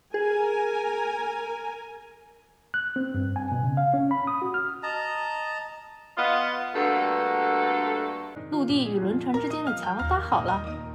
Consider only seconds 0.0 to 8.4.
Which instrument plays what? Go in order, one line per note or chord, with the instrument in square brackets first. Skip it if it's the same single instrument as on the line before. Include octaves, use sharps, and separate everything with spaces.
[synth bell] G#4 [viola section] A#4 G#5
[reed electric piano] F#6
C4
G2
G#5
B2
C#3
F5
C#4
B5
D#6
F#4
F6
[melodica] D#5 A5 A#5
[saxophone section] B3 F4 D#5
G2 D3 A3 A#3 F#4 A4